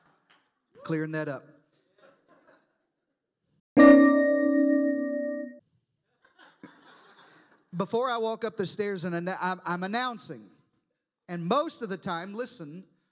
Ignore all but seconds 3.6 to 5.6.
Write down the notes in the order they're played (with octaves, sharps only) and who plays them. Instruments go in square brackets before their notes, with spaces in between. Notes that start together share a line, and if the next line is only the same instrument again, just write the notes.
[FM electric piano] B3 C#4 D#4 D5 A#6